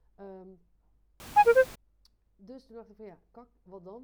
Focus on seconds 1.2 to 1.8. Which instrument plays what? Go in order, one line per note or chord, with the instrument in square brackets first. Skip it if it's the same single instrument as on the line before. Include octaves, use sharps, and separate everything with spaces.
[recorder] G#5
A#4
C5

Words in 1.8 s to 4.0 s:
dus toen dacht ik van ja, kak, wat dan?